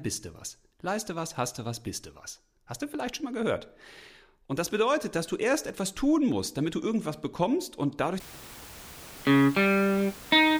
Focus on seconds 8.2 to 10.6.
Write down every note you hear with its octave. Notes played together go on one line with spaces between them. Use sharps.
C#3
G3
D#4